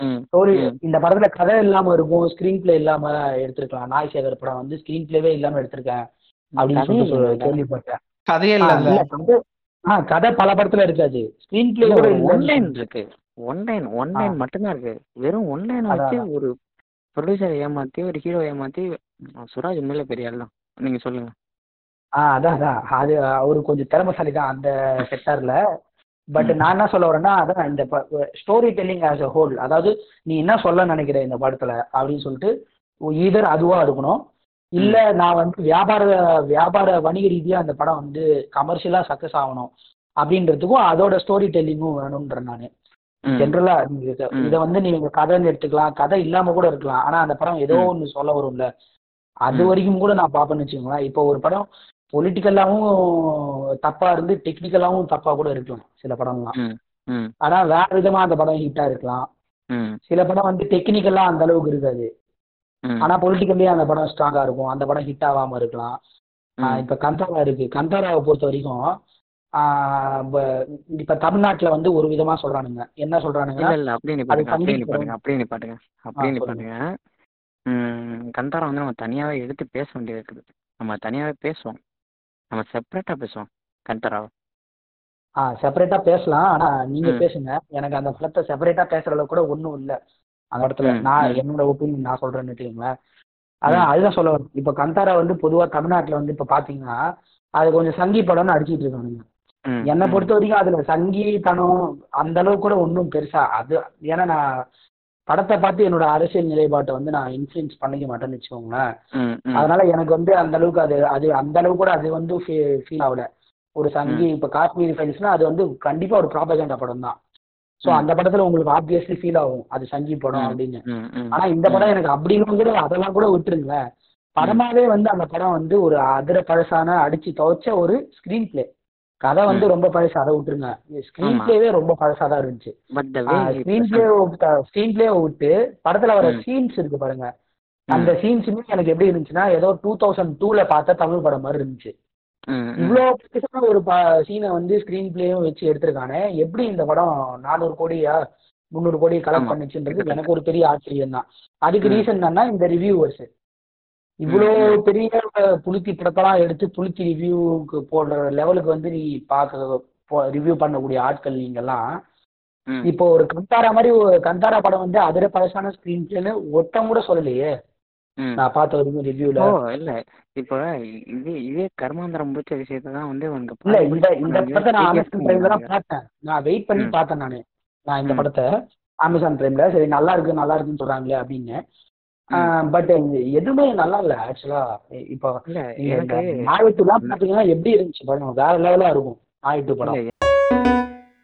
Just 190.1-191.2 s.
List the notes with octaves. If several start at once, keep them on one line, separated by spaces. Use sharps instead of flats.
C#5
B3
B3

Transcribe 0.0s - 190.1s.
ஸ்டோரி. இந்த படத்துல கதை இல்லாம இருக்கும் ஸ்கிரீன் பிளே இல்லாம எடுத்திருக்கலாம். நாய் சேகர் படம் வந்து ஸ்கிரீன் பிளேவே இல்லாம எடுத்திருக்கேன் அப்படின்னு இல்லைங்க. கேள்விப்பட்டேன். கதையே இல்ல ஆ கதை பல படத்துல இருக்காது. ஸ்கிரீன் பிளே கூட ஒன்லைன் இருக்கு. One line one line. மட்டும்தான் இருக்கு. வெறும் ஒன்லைனை வச்சு. ஒரு ப்ரொடியூசரை ஏமாத்தி ஒரு ஹீரோ ஏமாத்தி சுராஜ் உண்மையில பெரிய ஆள் தான். நீங்க சொல்லுங்க. ஆ அதான் அதான். அது அவரு கொஞ்சம் திறமைசாலி தான் அந்த செக்டார்ல பட் நான் என்ன சொல்ல வரேன்னா அதான் இந்த story telling as a whole அதாவது நீ என்ன சொல்ல நினைக்கிற இந்த படத்துல அப்படின்னு சொல்லிட்டு ஈதர் அதுவா இருக்கணும். இல்ல நான் வந்து வியாபார வியாபார வணிக ரீதியா அந்த படம் வந்து கமர்ஷியலா சக்சஸ் ஆகணும் அப்படின்றதுக்கும் அதோட ஸ்டோரி டெல்லிங்கும் வேணும்ன்ற நான். ஜென்ரலா. இதை வந்து நீங்க கதைன்னு எடுத்துக்கலாம். கதை இல்லாம கூட இருக்கலாம். ஆனா அந்த படம் ஏதோ. ஒன்று சொல்ல வரும்ல. அது. வரைக்கும் கூட நான் பார்ப்பேன்னு வச்சுக்கோங்களேன். இப்போ ஒரு படம் பொலிட்டிக்கலாவும் தப்பா இருந்து டெக்னிக்கலாவும் தப்பா கூட இருக்கலாம் சில படம்லாம். ஆனா வேற விதமா அந்த படம் ஹிட்டா இருக்கலாம். சில படம் வந்து டெக்னிக்கலா அந்த அளவுக்கு இருக்காது. ஆனா பொலிட்டிக்கல்லயே அந்த படம் ஸ்ட்ராங்கா இருக்கும். அந்த படம் ஹிட் ஆகாம இருக்கலாம். இப்ப கந்தாரா இருக்கு. கந்தாராவை பொறுத்த வரைக்கும் இப்ப தமிழ்நாட்டுல வந்து ஒரு விதமா சொல்றானுங்க. என்ன சொல்றானுங்க இல்ல இல்ல அப்படியே நிப்பாட்டுங்க அப்படியே நிப்பாட்டுங்க அப்படியே ம் கந்தாரா வந்து நம்ம தனியாவே எடுத்து பேச வேண்டியது இருக்குது. நம்ம தனியாவே பேசுவோம். நம்ம செப்பரேட்டா பேசுவோம். கந்தாராவை ஆ செப்பரேட்டா பேசலாம். ஆனா நீங்க ம். பேசுங்க. எனக்கு அந்த படத்தை செப்பரேட்டா பேசுற அளவுக்கு கூட ஒண்ணும் இல்ல. அந்த இடத்துல நான். என்னோட ஒப்பீனியன் நான் சொல்றேன்னு வச்சுக்கோங்களேன். அதான் அதுதான் சொல்ல வரேன். இப்போ கந்தாரா வந்து பொதுவா தமிழ்நாட்டுல வந்து இப்ப பாத்தீங்கன்னா அது கொஞ்சம் சங்கி படம்னு அடிச்சிட்டு இருக்கானுங்க. என்னை. பொறுத்த வரைக்கும் அதுல சங்கீதனம் அந்த அளவுக்கு கூட ஒன்றும் பெருசா அது ஏன்னா நான் படத்தை பார்த்து என்னோட அரசியல் நிலைப்பாட்டை வந்து நான் இன்ஃப்ளூயன்ஸ் பண்ணிக்க மாட்டேன்னு வச்சுக்கோங்களேன். அதனால எனக்கு வந்து அந்த அளவுக்கு அது அது அந்த அளவுக்கு கூட அது வந்து ஃபீல் ஆகல. ஒரு சங்கி இப்ப காஷ்மீர் ஃபைல்ஸ்னா அது வந்து கண்டிப்பா ஒரு ப்ராபகண்டா படம் தான். ஸோ. அந்த படத்துல உங்களுக்கு ஆப்வியஸ்லி ஃபீல் ஆகும். அது சங்கி படம். அப்படின்னு. ஆனா இந்த படம் எனக்கு அப்படின்னு கூட அதெல்லாம் கூட விட்டுருங்களேன். படமாவே வந்து அந்த படம் வந்து ஒரு அதிர பழசான அடிச்சு துவைச்ச ஒரு ஸ்கிரீன் பிளே கதை வந்து ரொம்ப பழசு அதை விட்டுருங்க ஸ்கிரீன். பிளேவே ரொம்ப பழசா தான் இருந்துச்சு ஸ்கிரீன் பிளே ஸ்கிரீன் பிளே விட்டு படத்துல வர. சீன்ஸ் இருக்கு பாருங்க. அந்த சீன்ஸுமே எனக்கு எப்படி இருந்துச்சுன்னா ஏதோ டூ தௌசண்ட் டூல பார்த்த தமிழ் படம் மாதிரி இருந்துச்சு. இவ்வளோ பெருசான ஒரு சீனை வந்து ஸ்கிரீன் பிளேயும் வச்சு எடுத்திருக்கானே எப்படி இந்த படம் நானூறு கோடியா முந்நூறு கோடி கலெக்ட். பண்ணுச்சுன்றது எனக்கு ஒரு பெரிய ஆச்சரியம் தான் அதுக்கு. ரீசன் என்னன்னா இந்த ரிவ்யூவர்ஸ் இவ்வளோ. பெரிய புளுத்தி படத்தெல்லாம் எடுத்து புளுத்தி ரிவ்யூக்கு போடுற லெவலுக்கு வந்து நீ பார்க்க ரிவ்யூ பண்ணக்கூடிய ஆட்கள் நீங்கெல்லாம். இப்போ ஒரு கந்தாரா மாதிரி ஒரு கந்தாரா படம் வந்து அதிர பழசான ஸ்கிரீன் பிளேன்னு ஒட்டம் கூட சொல்லலையே. நான் பார்த்த வரைக்கும் ரிவ்யூல இல்ல இப்போ இது இதே கர்மாந்திரம் பிடிச்ச விஷயத்தை தான் வந்து உனக்கு இல்ல இந்த இந்த படத்தை நான் அமேசான் பிரைம்ல தான். பார்த்தேன் நான் வெயிட் பண்ணி. பார்த்தேன் நானு நான் இந்த. படத்தை அமேசான் பிரைம்ல சரி நல்லா இருக்கு நல்லா இருக்குன்னு சொல்றாங்களே அப்படின்னு பட் எதுவுமே நல்லா இல்ல ஆக்சுவலா இப்போ எனக்கு நாயட்டுலாம் பாத்தீங்கன்னா எப்படி இருந்துச்சு பாருங்க வேற லெவலா இருக்கும் நாயட்டு படம்.